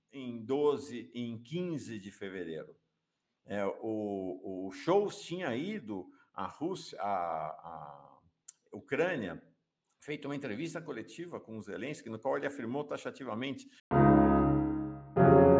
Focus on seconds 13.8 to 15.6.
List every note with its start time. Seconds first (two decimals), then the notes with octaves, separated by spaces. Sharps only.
13.91 C#2 C#3 G#3 D#4
15.16 F2 C#3 F#3 C#4 F#4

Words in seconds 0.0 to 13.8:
em 12, em 15 de fevereiro. É, o, o Scholz tinha ido à Rússia, à, à Ucrânia, feito uma entrevista coletiva com o Zelensky, no qual ele afirmou taxativamente